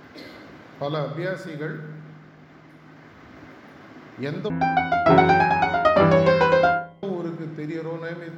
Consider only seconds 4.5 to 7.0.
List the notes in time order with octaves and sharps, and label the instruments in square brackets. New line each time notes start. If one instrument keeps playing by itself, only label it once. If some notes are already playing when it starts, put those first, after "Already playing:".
Already playing: [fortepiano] F2 E3
G5
F#5
F5
F#2 C#3 E3 E5
F#5
G5
G#5
G#5
F#5
F5
D#5
G2 E3 D5
C#5
C5
B4
C5
F5